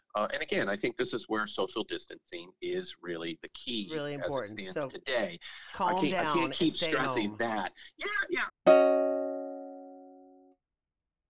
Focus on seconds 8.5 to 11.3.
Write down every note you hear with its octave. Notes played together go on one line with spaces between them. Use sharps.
C#4 F#4 D#5